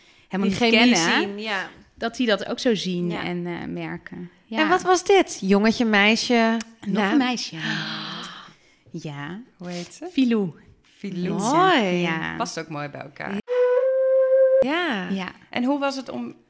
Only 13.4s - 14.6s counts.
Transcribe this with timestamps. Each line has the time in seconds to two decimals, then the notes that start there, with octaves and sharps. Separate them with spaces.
13.49 B4
13.77 C#5
13.80 C5